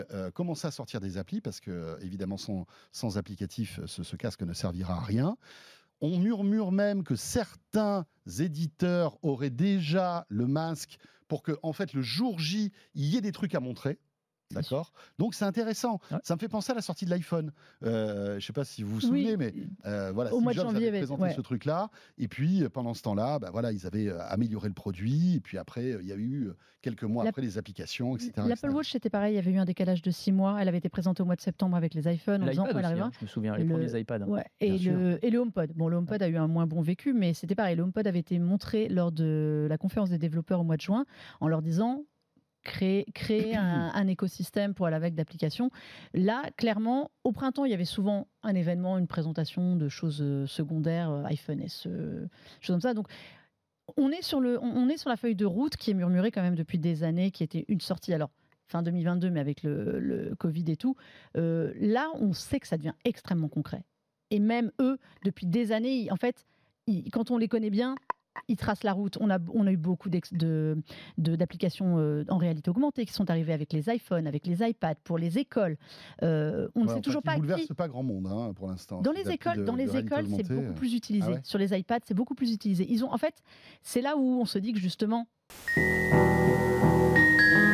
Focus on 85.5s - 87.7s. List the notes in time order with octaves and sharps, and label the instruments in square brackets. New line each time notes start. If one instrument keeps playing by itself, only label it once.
[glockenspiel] A#6
[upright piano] E1 [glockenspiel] B6
[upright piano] E2 B2 G3
E1
E2 B2 G3
[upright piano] G#2 [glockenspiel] A#6
[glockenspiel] G#6
[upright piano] E3 G#3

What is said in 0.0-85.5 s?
euh, commencez à sortir des applis, parce que évidemment, sans, sans applicatif, ce, ce casque ne servira à rien. On murmure même que certains éditeurs auraient déjà le masque pour que, en fait, le jour J, il y ait des trucs à montrer. D'accord? Donc c'est intéressant. Ouais. Ça me fait penser à la sortie de l'iPhone. Euh, je ne sais pas si vous vous souvenez, Oui, mais euh, voilà, Au Steve mois de Jobs janvier, avait ouais, présenté ouais. ce truc-là. Et puis pendant ce temps-là, bah, voilà, ils avaient euh, amélioré le produit. Et puis après, il y a eu euh, quelques mois La- après les applications, etc. L'Apple. Watch, c'était pareil, il y avait eu un décalage de six mois. Elle avait été présentée au mois de septembre avec les iPhones en disant aussi, hein, je me souviens, les Le- premiers iPads. hein. Ouais, et, le, et le HomePod. Bon, le HomePod a eu un moins bon vécu, mais c'était pareil. Le HomePod avait été montré lors de la conférence des développeurs au mois de juin en leur disant créer, créer un, un écosystème pour aller avec d'applications. Là, clairement, au printemps, il y avait souvent un événement, une présentation de choses euh, secondaires, euh, iPhone S, euh, choses comme ça. Donc, on est, sur le, on on est sur la feuille de route qui est murmurée quand même depuis des années, qui était une sortie. Alors, fin 2022, mais avec le, le Covid et tout, euh, là, on sait que ça devient extrêmement concret. Et même eux, depuis des années, ils- en fait, ils- quand on les connaît bien, ils tracent la route. On a, on a eu beaucoup d'ex- de- de- d'applications euh, en réalité augmentée qui sont arrivées avec les iPhones, avec les iPads, pour les écoles. Euh, on ne sait toujours qui pas bouleverse qui. pas grand monde hein, pour l'instant. Dans les écoles, de- dans les écoles, c'est beaucoup plus utilisé. Ah ouais Sur les iPads, c'est beaucoup plus utilisé. Ils ont, en fait, c'est là où on se dit que justement,